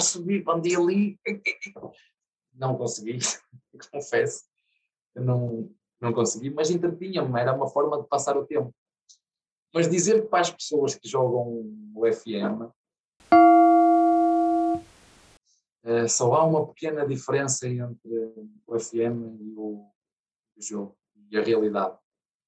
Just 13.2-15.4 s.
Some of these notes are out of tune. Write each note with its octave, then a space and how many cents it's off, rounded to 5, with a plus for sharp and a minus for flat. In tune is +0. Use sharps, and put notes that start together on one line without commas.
E4 +0 F5 +0 D6 -45